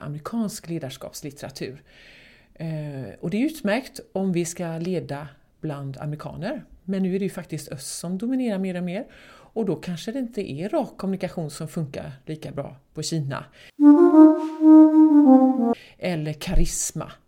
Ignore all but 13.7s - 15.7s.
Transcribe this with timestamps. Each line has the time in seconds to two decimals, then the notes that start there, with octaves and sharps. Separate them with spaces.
13.80 D4
13.96 F4
14.11 D#4
14.60 D#4
14.91 D#4
15.08 D4
15.24 C4
15.40 C4
15.56 A#3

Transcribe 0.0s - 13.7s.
amerikansk ledarskapslitteratur. Eh, och det är utmärkt om vi ska leda bland amerikaner. Men nu är det ju faktiskt öst som dominerar mer och mer. Och då kanske det inte är rak kommunikation som funkar lika bra på Kina.